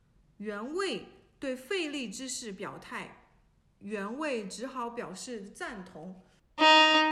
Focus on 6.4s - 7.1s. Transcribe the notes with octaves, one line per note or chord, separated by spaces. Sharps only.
D#4